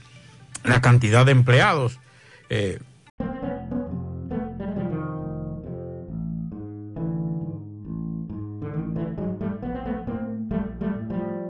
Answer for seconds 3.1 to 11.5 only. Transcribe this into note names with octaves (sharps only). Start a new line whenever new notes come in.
A#3 C4
C4
F1 B3 C#4
B3 C#4
F2 C3
F1 A3 B3
G3
G#3
F2 C3 F3 G3
D#3 F3
F1
F2 C3
A1
G#2
A1 D3 E3
G#2
A1
G#2
D3
A1 D#3
D3 E3
G#2 F#3 G#3
G3 A3
A#1 B3
C4
A3 B3
A2 A#3 C4
A#1 G3 A3
G3 A3
A2
F3 G3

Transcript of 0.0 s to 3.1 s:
la cantidad de empleados. Eh,